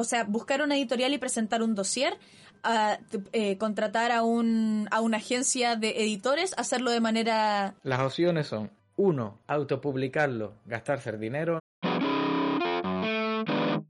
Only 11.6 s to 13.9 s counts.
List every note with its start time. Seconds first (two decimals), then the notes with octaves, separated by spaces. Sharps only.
11.84 F3 G3 B3 D4 F#4 G#4
12.01 C#4 D#4 G#4
12.60 F4 A4
12.84 F#2
13.02 A3
13.48 D#3 F3 G#3 B3 D4